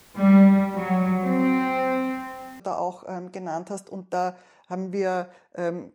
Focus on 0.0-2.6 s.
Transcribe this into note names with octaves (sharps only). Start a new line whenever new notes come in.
G3
F#3
C4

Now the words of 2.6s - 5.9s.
da auch ähm, genannt hast. Und da haben wir ähm,